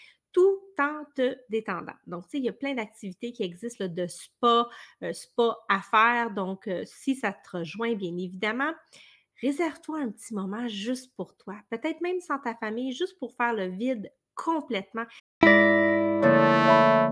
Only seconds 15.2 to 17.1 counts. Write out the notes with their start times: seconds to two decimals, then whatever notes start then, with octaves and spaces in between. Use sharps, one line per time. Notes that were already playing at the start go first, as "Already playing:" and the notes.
15.43 G#2 E4 F4 D5 A#6 B6
16.22 D3 F3 A3 A#3 C#5 A6
16.65 C#5 E5 B5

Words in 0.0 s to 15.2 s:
tout en te détendant. Donc, tu sais, il y a plein d'activités qui existent de spa, euh, spa à faire. Donc, euh, si ça te rejoint, bien évidemment, réserve-toi un petit moment juste pour toi, peut-être même sans ta famille, juste pour faire le vide complètement